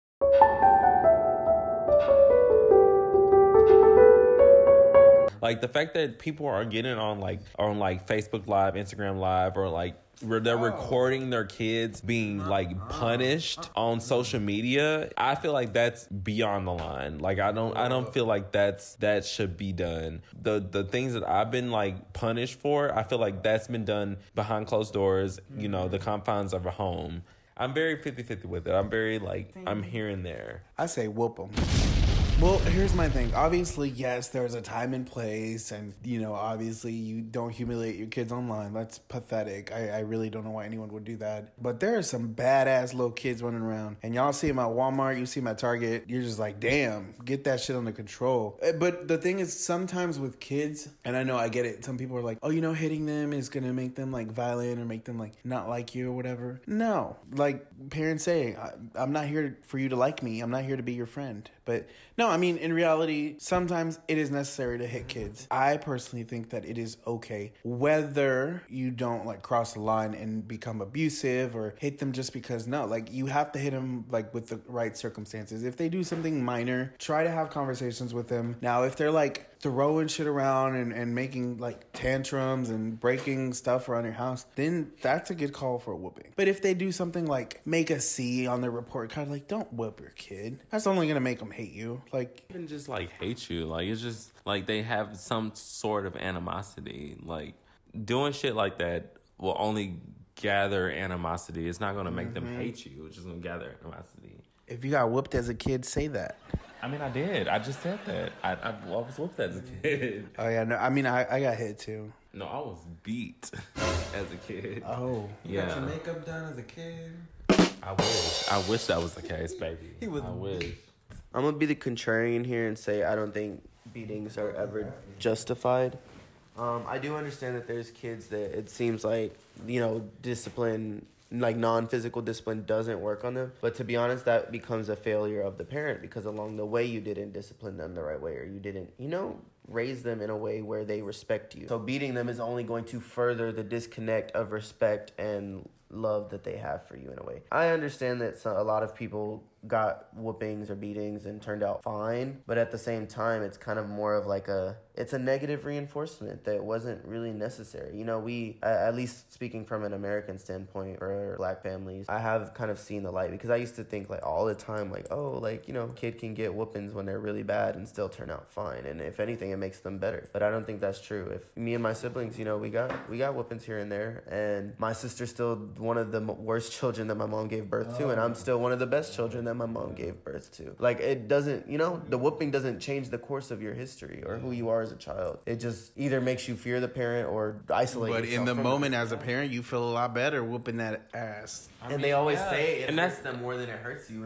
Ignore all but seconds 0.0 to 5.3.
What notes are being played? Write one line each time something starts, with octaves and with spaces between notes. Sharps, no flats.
C#5
A5
G5
F#5
E5
E5
D5
C#5
B4
A4
G4
G4
G4
A4
G4
A4
B4
C#5
C#5
C#5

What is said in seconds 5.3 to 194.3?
Like the fact that people are getting on like on like Facebook Live, Instagram Live, or like they're oh. recording their kids being like punished uh-huh. on social media, I feel like that's beyond the line. Like I don't I don't feel like that's that should be done. The the things that I've been like punished for, I feel like that's been done behind closed doors, you know, the mm-hmm. confines of a home. I'm very 50-50 with it. I'm very like I'm here and there. I say whoop them. Well, here's my thing. Obviously, yes, there's a time and place, and you know, obviously, you don't humiliate your kids online. That's pathetic. I, I really don't know why anyone would do that. But there are some badass little kids running around, and y'all see them at Walmart, you see them at Target. You're just like, damn, get that shit under control. Uh, But the thing is, sometimes with kids, and I know I get it. Some people are like, oh, you know, hitting them is gonna make them like violent or make them like not like you or whatever. No, like parents say, I'm not here for you to like me. I'm not here to be your friend. But no, I mean, in reality, sometimes it is necessary to hit kids. I personally think that it is okay whether you don't like cross the line and become abusive or hit them just because no, like you have to hit them like with the right circumstances. If they do something minor, try to have conversations with them. Now, if they're like throwing shit around and, and making like tantrums and breaking stuff around your house, then that's a good call for a whooping. But if they do something like make a C on their report card, like don't whoop your kid. That's only gonna make them hate you. Like even just like hate you. Like it's just like they have some sort of animosity. Like doing shit like that will only gather animosity. It's not gonna make them mm-hmm. hate you. It's just gonna gather animosity. If you got whooped as a kid, say that. I mean, I did. I just said that. I, I, I was whooped as a kid. Oh yeah, no, I mean I, I got hit too. No, I was beat as a kid. Oh. You got your makeup done as a kid. I wish. I wish that was the case, baby. He was I wish. I'm gonna be the contrarian here and say I don't think beatings are ever justified. Um, I do understand that there's kids that it seems like you know discipline, like non-physical discipline, doesn't work on them. But to be honest, that becomes a failure of the parent because along the way you didn't discipline them the right way, or you didn't, you know, raise them in a way where they respect you. So beating them is only going to further the disconnect of respect and love that they have for you in a way. I understand that so, a lot of people got whoopings or beatings and turned out fine, but at the same time it's kind of more of like a it's a negative reinforcement that wasn't really necessary. You know, we at least speaking from an American standpoint or black families, I have kind of seen the light because I used to think like all the time like, oh, like, you know, kid can get whoopings when they're really bad and still turn out fine and if anything it makes them better. But I don't think that's true. If me and my siblings, you know, we got we got whoopings here and there and my sister's still one of the worst children that my mom gave birth to and I'm oh. still one of the best children that my mom gave birth to. Like it doesn't, you know, the whooping doesn't change the course of your history or who you are as a child. It just either makes you fear the parent or isolate But in the moment it. as a parent, you feel a lot better whooping that ass. and they always yeah. say it And hurts that's- them more than it hurts you.